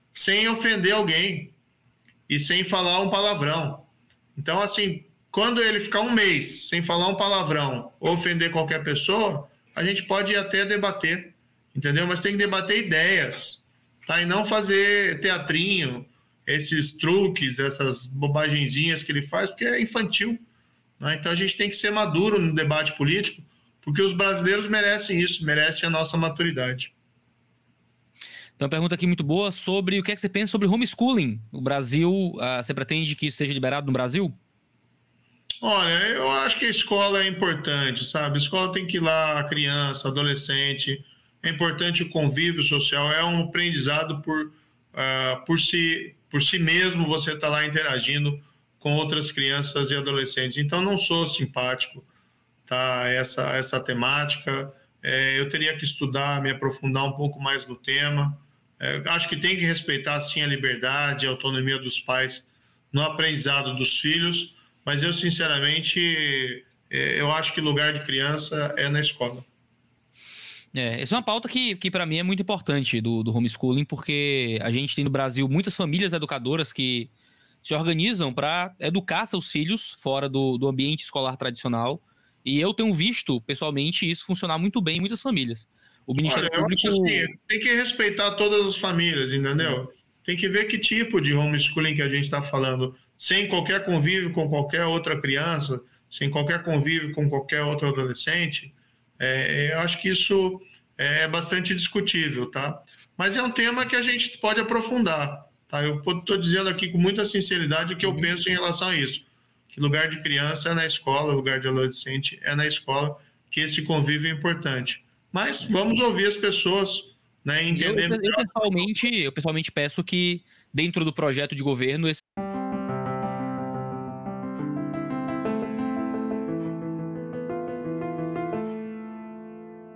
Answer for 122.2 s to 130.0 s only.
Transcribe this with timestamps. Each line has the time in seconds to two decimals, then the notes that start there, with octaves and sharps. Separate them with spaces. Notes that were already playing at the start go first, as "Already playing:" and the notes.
122.37 G3
122.54 C4
122.72 G3
122.89 C3
123.06 C3
123.22 G3
123.39 C4
123.58 C3
123.74 C3
123.92 C3
124.08 C3
124.26 G3
124.43 C4
124.59 D3
124.76 E4
124.94 E4
125.10 C4
125.28 E4
125.45 A3
125.62 A3
125.78 C4
125.96 E4
126.14 A3
126.31 A3
126.48 E3
126.65 E3
126.82 E3
126.99 E3
127.15 B3
127.33 B3
127.50 F4
127.68 B3
127.84 E3
128.01 F4
128.18 E3
128.36 F4
128.53 A3